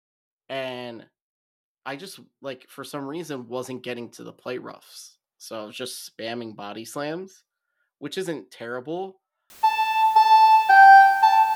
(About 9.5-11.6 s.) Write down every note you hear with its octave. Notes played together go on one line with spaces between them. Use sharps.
A5
A5
G5
A5